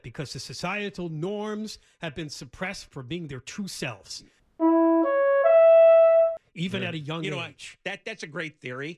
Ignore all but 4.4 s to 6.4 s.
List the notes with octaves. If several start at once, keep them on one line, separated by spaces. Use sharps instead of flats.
E4
C#5
E5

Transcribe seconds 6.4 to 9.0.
even Yeah. at a young You know age what? That that's a great theory.